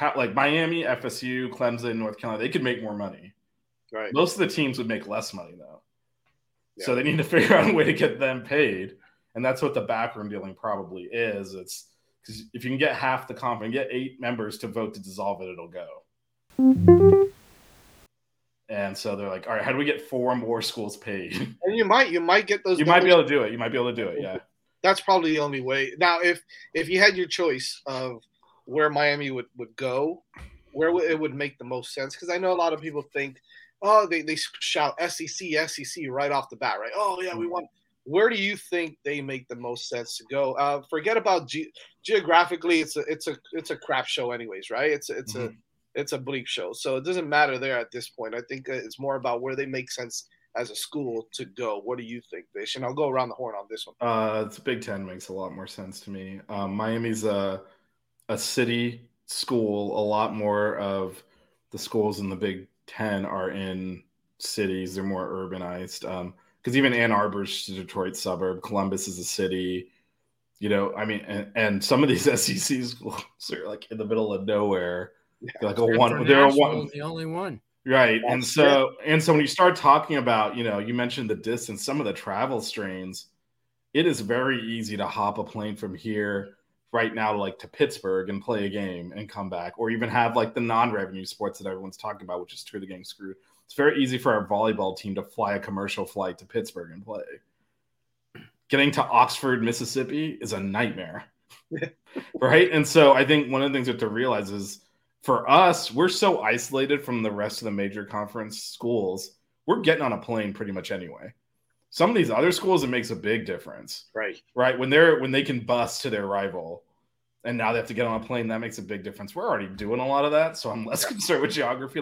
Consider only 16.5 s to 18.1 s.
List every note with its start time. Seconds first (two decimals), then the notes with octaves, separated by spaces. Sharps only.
16.59 C4
16.76 G2 F3
16.88 F4
17.00 G4
17.12 G4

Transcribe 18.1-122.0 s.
And so they're like, all right, how do we get four more schools paid? And you might you might get those. you might be able to do it. You might be able to do it. Yeah. That's probably the only way. Now, if if you had your choice of where Miami would would go, where would, it would make the most sense? Because I know a lot of people think, oh, they they shout SEC SEC right off the bat, right? Oh yeah, we mm-hmm. want. Where do you think they make the most sense to go? Uh, forget about ge- geographically. It's a it's a it's a crap show, anyways, right? It's a, it's a Mhm. it's a bleak show, so it doesn't matter there at this point. I think uh, it's more about where they make sense as a school to go. What do you think, Vish? And I'll go around the horn on this one. Uh, it's Big Ten makes a lot more sense to me. Um, Miami's a a city school. A lot more of the schools in the Big Ten are in cities. They're more urbanized. Um, because even Ann Arbor's a Detroit suburb. Columbus is a city. You know, I mean, and, and some of these SEC schools are like in the middle of nowhere. They're like a one. They're a one. the only one. Right. and That's so and so when you start talking about, you know, you mentioned the distance, some of the travel strains, it is very easy to hop a plane from here right now like to Pittsburgh and play a game and come back or even have like the non-revenue sports that everyone's talking about, which is true the getting screwed. It's very easy for our volleyball team to fly a commercial flight to Pittsburgh and play. Getting to Oxford, Mississippi is a nightmare. right? And so I think one of the things we have to realize is for us, we're so isolated from the rest of the major conference schools. We're getting on a plane pretty much anyway. Some of these other schools, it makes a big difference, Right. right? When they're when they can bust to their rival, and now they have to get on a plane, that makes a big difference. We're already doing a lot of that, so I'm less concerned with geography.